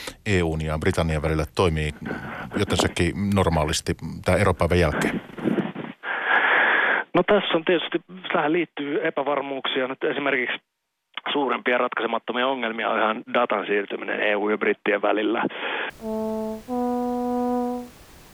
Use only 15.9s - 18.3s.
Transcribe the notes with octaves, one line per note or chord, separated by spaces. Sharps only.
A3
B3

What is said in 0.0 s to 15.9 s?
EUn ja Britannian välillä toimii jotensakin normaalisti tämän eropäivän jälkeen? No tässä on tietysti, tähän liittyy epävarmuuksia. Nyt esimerkiksi suurempia ratkaisemattomia ongelmia on ihan datan siirtyminen EU ja Brittien välillä